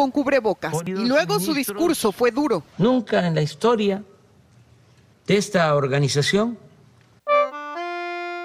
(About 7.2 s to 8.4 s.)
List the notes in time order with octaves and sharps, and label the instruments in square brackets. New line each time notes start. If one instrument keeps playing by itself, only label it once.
[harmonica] C4 [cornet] D5
[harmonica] D4
F4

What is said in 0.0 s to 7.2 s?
con cubrebocas y luego su discurso fue duro. Nunca en la historia de esta organización